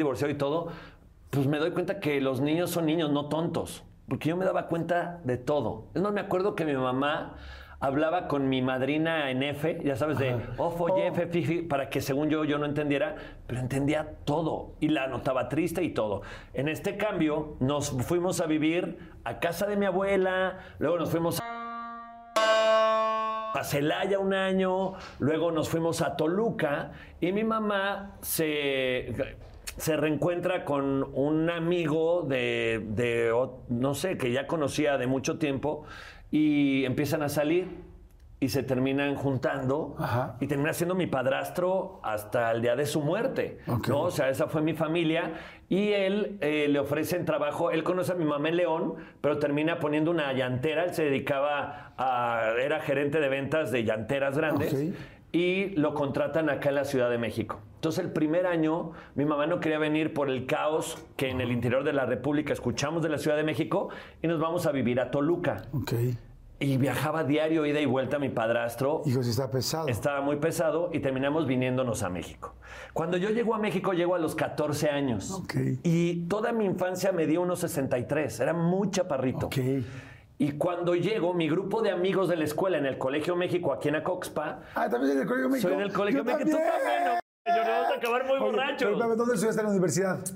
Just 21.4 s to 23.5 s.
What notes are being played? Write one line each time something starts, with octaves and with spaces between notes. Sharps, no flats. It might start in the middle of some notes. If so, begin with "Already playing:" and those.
Already playing: A#3
A3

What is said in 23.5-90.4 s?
a Celaya un año, luego nos fuimos a Toluca y mi mamá se se reencuentra con un amigo de, de no sé, que ya conocía de mucho tiempo y empiezan a salir y se terminan juntando Ajá. y termina siendo mi padrastro hasta el día de su muerte. Ok. ¿no? O sea, esa fue mi familia y él eh, le ofrecen trabajo. Él conoce a mi mamá en León, pero termina poniendo una llantera. Él se dedicaba a. Era gerente de ventas de llanteras grandes. Ok. Y lo contratan acá en la Ciudad de México. Entonces, el primer año, mi mamá no quería venir por el caos que en el interior de la República escuchamos de la Ciudad de México y nos vamos a vivir a Toluca. Ok. Y viajaba diario, ida y vuelta mi padrastro. Hijo, sí está pesado. Estaba muy pesado y terminamos viniéndonos a México. Cuando yo llego a México, llego a los 14 años. Ok. Y toda mi infancia me dio unos 63. Era muy chaparrito. Ok. Y cuando llego, mi grupo de amigos de la escuela en el Colegio México, aquí en Acoxpa, Ah, también en el Colegio México. soy del Colegio Yo México. Tú también, no vamos a acabar muy borracho. ¿Dónde estudiaste en la universidad?